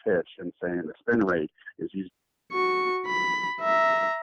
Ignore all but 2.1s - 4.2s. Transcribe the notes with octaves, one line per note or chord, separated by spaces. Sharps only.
F#4 C#6
B5
E5 A#5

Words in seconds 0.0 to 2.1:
pitch and saying the spin rate is he's